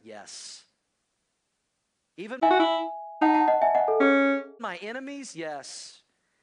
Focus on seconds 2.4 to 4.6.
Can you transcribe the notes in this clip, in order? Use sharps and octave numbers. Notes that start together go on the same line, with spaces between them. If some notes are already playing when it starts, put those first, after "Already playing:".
E4 E5 G#5
F#4
E4
D#4 F#5 A5
F#5 A5
D#5 F#5
E5 G#5
D#5 F#5
A4
C#4 G#4